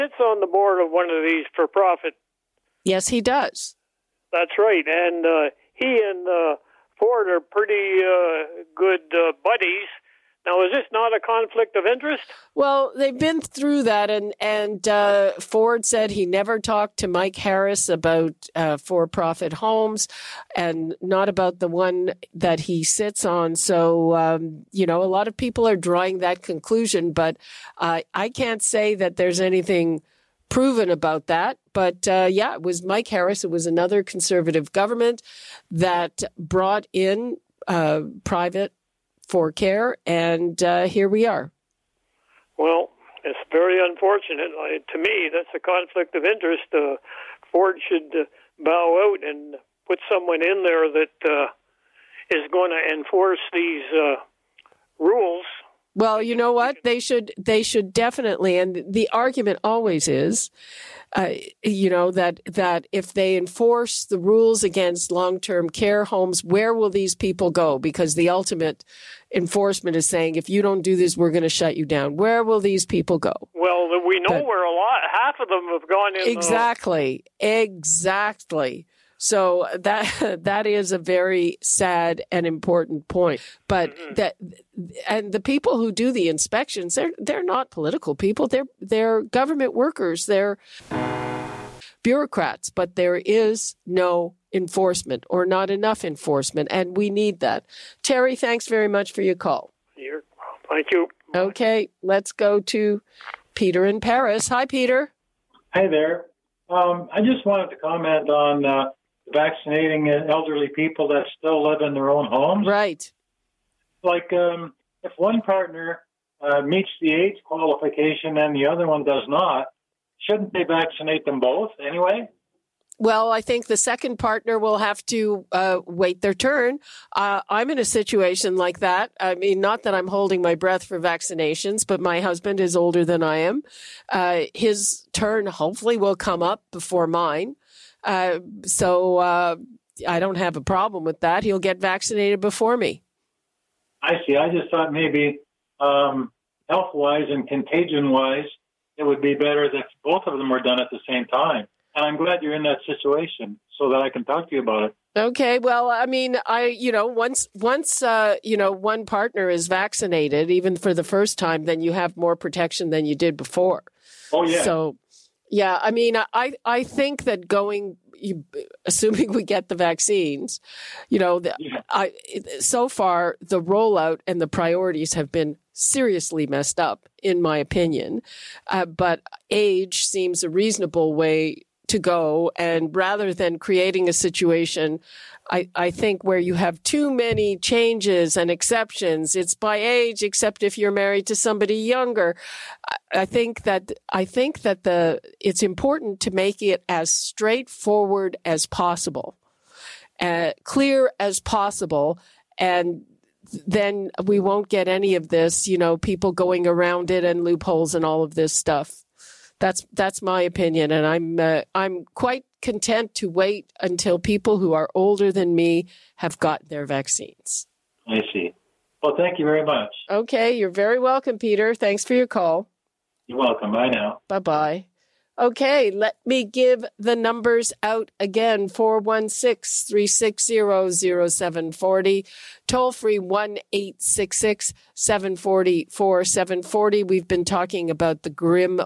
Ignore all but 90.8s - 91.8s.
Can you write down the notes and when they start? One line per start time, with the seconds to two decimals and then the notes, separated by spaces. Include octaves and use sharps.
90.91 E2 G#2 B2 D3 D#4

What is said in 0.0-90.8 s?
he sits on the board of one of these for-profit. Yes, he does. That's right, and uh, he and uh, Ford are pretty uh, good uh, buddies. Now, is this not a conflict of interest? Well, they've been through that, and and uh, Ford said he never talked to Mike Harris about uh, for-profit homes, and not about the one that he sits on. So, um, you know, a lot of people are drawing that conclusion, but uh, I can't say that there's anything proven about that. But uh, yeah, it was Mike Harris. It was another conservative government that brought in uh, private for care, and uh, here we are. Well, it's very unfortunate. to me, that's a conflict of interest. Uh, Ford should uh, bow out and put someone in there that uh, is going to enforce these uh, rules well, you know what? They should, they should definitely, and the argument always is, uh, you know, that, that if they enforce the rules against long-term care homes, where will these people go? Because the ultimate enforcement is saying, if you don't do this, we're going to shut you down. Where will these people go? Well, we know but, where a lot, half of them have gone in. Exactly. The- exactly. So that that is a very sad and important point. But mm-hmm. that and the people who do the inspections, they're they're not political people. They're they're government workers. They're